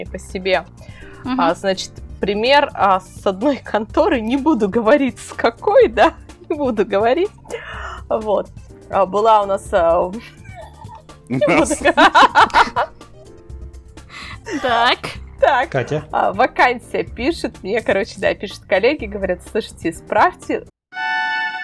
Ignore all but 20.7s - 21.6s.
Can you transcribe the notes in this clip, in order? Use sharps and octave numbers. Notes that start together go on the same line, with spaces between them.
F#5 A5